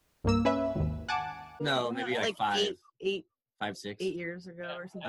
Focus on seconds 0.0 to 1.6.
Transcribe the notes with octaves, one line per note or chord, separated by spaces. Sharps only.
C2 G2 A#3 E6
C#4 B4 E5
G#1 D#2
F#5 G#5 A5 D6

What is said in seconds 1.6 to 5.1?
No, maybe like five. Eight, eight, five six. eight years ago or something.